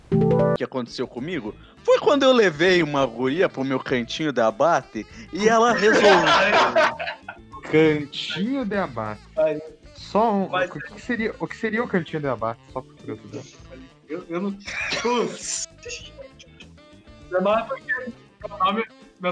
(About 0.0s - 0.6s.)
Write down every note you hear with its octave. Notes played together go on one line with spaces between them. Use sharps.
C3 E3 A3 G4
A4
B4
D5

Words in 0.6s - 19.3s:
que aconteceu comigo, foi quando eu levei uma guria pro meu cantinho de abate e ela resolveu. Cantinho de abate. Só um. Vai. O que, seria, o que seria o cantinho de abate? Só por curiosidade. Eu, eu não. Putz. Meu,